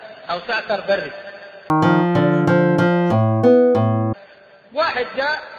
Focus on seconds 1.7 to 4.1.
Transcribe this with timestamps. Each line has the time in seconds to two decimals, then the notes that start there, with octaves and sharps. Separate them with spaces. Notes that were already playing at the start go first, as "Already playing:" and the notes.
Already playing: D#3
1.82 F3
2.15 D3
2.47 F3
2.78 F3
3.10 A2
3.43 B3
3.75 A2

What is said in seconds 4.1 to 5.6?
واحد جاء